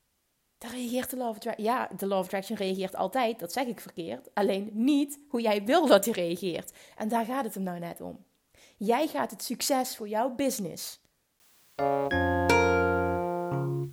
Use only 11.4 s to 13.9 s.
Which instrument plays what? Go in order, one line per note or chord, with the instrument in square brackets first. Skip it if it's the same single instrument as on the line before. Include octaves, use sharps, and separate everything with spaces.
[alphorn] C#3 [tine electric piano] D5 F5
[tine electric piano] F2 C#4 G#6 [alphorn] F3
[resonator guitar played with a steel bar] A#4
[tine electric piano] C#3 F4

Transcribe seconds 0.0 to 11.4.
Daar reageert de Love Attraction. Ja, de Love Attraction reageert altijd, dat zeg ik verkeerd. Alleen niet hoe jij wil dat hij reageert. En daar gaat het hem nou net om. Jij gaat het succes voor jouw business